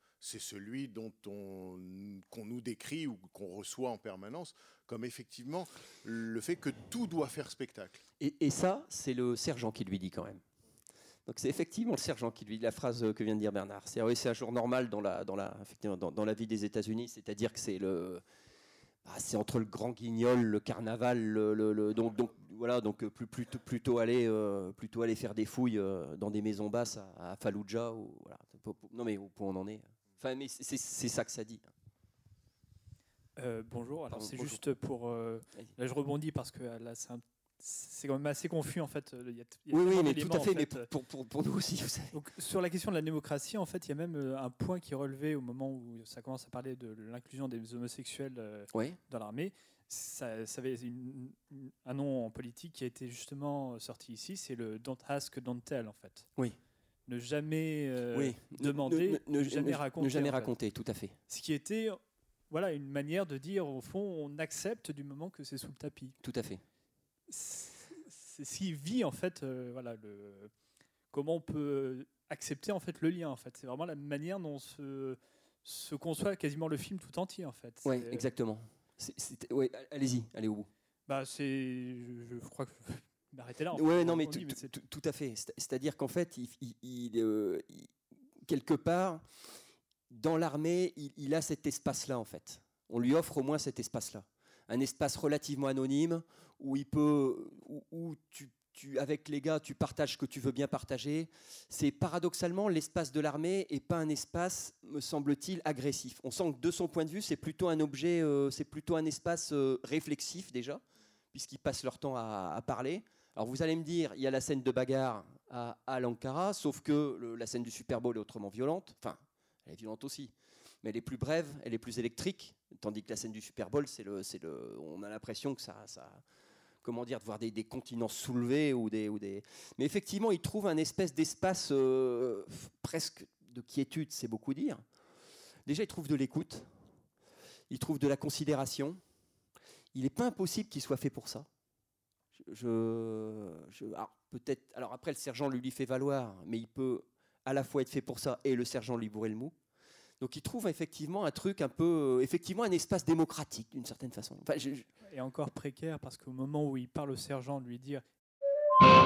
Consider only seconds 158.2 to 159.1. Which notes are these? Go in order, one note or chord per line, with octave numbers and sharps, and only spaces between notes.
C#5
D5
C6
E2 G3 C4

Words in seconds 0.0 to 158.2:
C'est celui dont on qu'on nous décrit ou qu'on reçoit en permanence comme effectivement le fait que tout doit faire spectacle. Et, et ça, c'est le sergent qui lui dit quand même. Donc c'est effectivement le sergent qui lui dit la phrase que vient de dire Bernard. C'est oui, un jour normal dans la, dans la, dans la vie des États-Unis, c'est-à-dire que c'est le, bah, c'est entre le grand guignol, le carnaval, le, le- le- donc, donc voilà, donc euh, plus, plutôt, plutôt aller, euh, plutôt aller faire des fouilles euh, dans des maisons basses à, à Fallujah ou voilà. Non mais où on en est. Enfin, mais c'est ça que ça dit. Euh, bonjour, alors c'est juste pour. là, je rebondis parce que là, c'est un- c'est quand même assez confus en fait. Il y a, il y a Oui, oui, mais tout à fait. en Mais pour, pour, pour nous aussi, vous savez. Donc, sur la question de la démocratie, en fait, il y a même euh, un point qui est relevé au moment où ça commence à parler de l'inclusion des homosexuels euh, Oui. dans l'armée. Ça, ça avait une- un nom en politique qui a été justement sorti ici, c'est le Don't Ask, Don't Tell, en fait. Oui. Ne jamais euh, oui. demander, ne, ne, jamais raconter. Ne jamais en fait. raconter, tout à fait. Ce qui était voilà, une manière de dire, au fond, on accepte du moment que c'est sous le tapis. Tout à fait. C'est ce qui vit, en fait, euh, voilà, le, comment on peut accepter en fait, le lien. En fait. C'est vraiment la manière dont se, se conçoit quasiment le film tout entier. En fait. Oui, C'est- exactement. Ouais, allez-y, allez au bout. Bah, c'est. Je, je crois que. je vais m'arrêter là. en Ouais, non, On mais dit, tout, c'est- tout- tout à fait. C'est- C'est-à-dire qu'en fait, il, il- il, euh, il- quelque part, dans l'armée, il, il a cet espace-là, en fait. On lui offre au moins cet espace-là. Un espace relativement anonyme où il peut, où, tu, tu- avec les gars, tu partages ce que tu veux bien partager. C'est paradoxalement l'espace de l'armée et pas un espace, me semble-t-il, agressif. On sent que de son point de vue, c'est plutôt un objet, euh, c'est plutôt un espace euh, réflexif déjà, puisqu'ils passent leur temps à, parler. Alors vous allez me dire, il y a la scène de bagarre à, à l'Ankara, sauf que la scène du Super Bowl est autrement violente. Enfin, elle est violente aussi, mais elle est plus brève, elle est plus électrique, tandis que la scène du Super Bowl, c'est le, le, on a l'impression que ça, ça, comment dire, de voir des, des continents soulevés ou des, ou des. Mais effectivement, il trouve un espèce d'espace euh, presque de quiétude, c'est beaucoup dire. Déjà, il trouve de l'écoute, il trouve de la considération. Il n'est pas impossible qu'il soit fait pour ça. Je- je- alors, peut-être. Alors après, le sergent lui, lui fait valoir, mais il peut à la fois être fait pour ça et le sergent lui bourrer le mou. Donc il trouve effectivement un truc un peu, euh, effectivement un espace démocratique d'une certaine façon. Enfin, je- je- Et encore précaire parce qu'au moment où il parle au sergent, lui dire